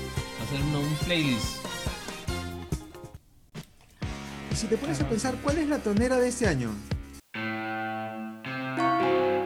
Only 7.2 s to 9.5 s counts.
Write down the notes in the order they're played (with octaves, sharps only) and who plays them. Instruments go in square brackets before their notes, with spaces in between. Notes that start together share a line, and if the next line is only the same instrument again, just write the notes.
[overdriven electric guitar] A2
C3
[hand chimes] E4 F5 C#6
[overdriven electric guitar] G2 C4 [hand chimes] F#4 G#5